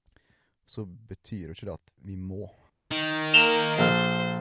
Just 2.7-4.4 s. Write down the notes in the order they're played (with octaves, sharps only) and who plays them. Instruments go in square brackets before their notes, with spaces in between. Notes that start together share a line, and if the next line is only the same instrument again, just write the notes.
[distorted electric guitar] D#3
[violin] A#3 [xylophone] E7 F7 G7
[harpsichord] A#1 A4 F5 [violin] C5